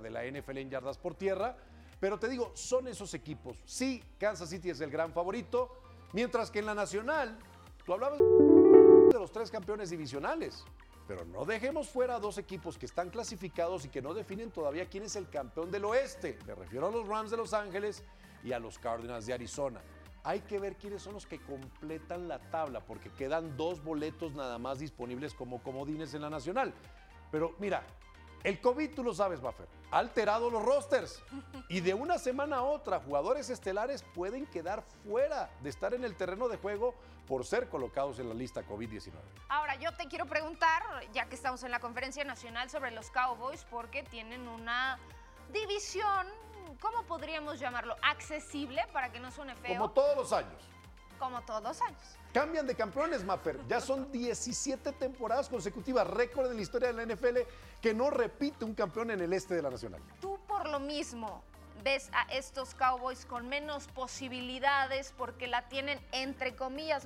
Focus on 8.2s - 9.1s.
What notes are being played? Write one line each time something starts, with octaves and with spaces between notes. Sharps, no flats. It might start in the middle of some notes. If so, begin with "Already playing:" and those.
Already playing: F#4 A4
D4
E4
F#4
G4
F#4 A4